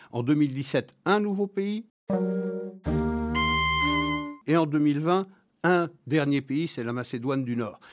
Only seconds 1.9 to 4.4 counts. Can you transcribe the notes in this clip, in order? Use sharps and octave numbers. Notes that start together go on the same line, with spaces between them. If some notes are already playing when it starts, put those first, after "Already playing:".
F#3 G3 A#4
D2 D#3 A#3 G4
C6
D4